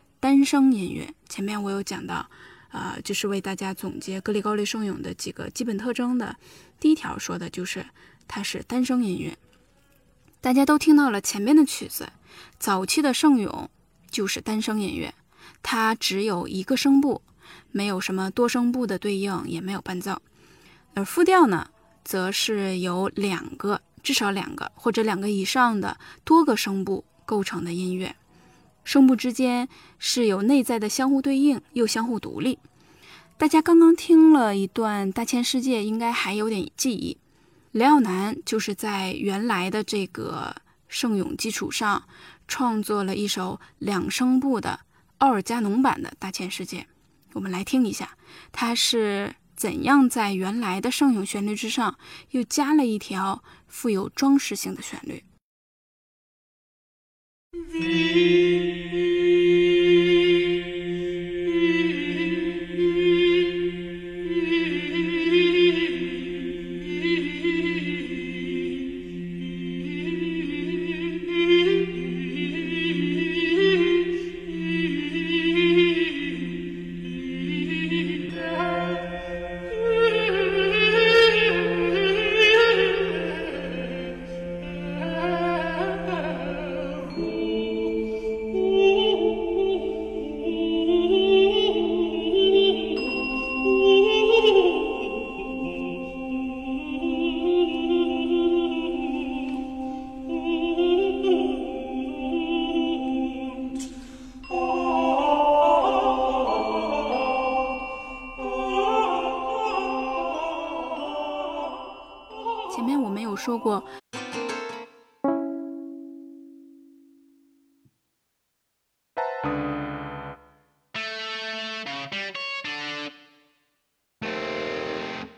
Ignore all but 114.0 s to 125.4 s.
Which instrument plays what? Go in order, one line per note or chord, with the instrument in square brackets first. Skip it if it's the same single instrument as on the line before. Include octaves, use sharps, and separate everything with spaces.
[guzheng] B3 C4 D#4 F4 D5 D#5
A#3 C4 D4
A4 A#4 C5 C#5 E5
A#3 B5
[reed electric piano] C#4 E4
[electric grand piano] B4 C5 E5 F#5 A5 A#5
C#2 D3 D4 B4 D#6
[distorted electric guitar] A3
C#3
G3
C#5
D3 D4
[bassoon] D#2 [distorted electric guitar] A3 C4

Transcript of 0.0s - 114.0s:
单声音乐。前面我有讲到，呃，就是为大家总结格里高利圣咏的几个基本特征的第一条，说的就是它是单声音乐。大家都听到了前面的曲子，早期的圣咏。就是单声音乐，它只有一个声部，没有什么多声部的对应，也没有伴奏。而复调呢，则是由两个，至少两个或者两个以上的多个声部构成的音乐，声部之间是有内在的相互对应，又相互独立。大家刚刚听了一段《大千世界》，应该还有点记忆。雷奥南就是在原来的这个圣咏基础上。创作了一首两声部的奥尔加农版的《大千世界》，我们来听一下，它是怎样在原来的圣咏旋律之上又加了一条富有装饰性的旋律。thee. 说过，